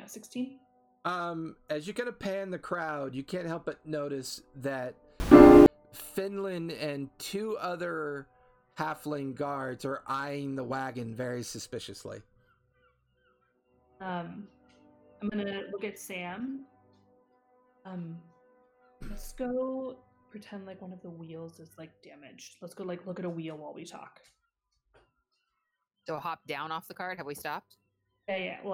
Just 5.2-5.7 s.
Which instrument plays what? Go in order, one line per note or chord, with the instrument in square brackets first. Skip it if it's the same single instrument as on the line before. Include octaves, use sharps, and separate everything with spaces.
[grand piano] F2 D3 G#3 C4 D4 F4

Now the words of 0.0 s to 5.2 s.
16. Um, as you kind of pan the crowd, you can't help but notice that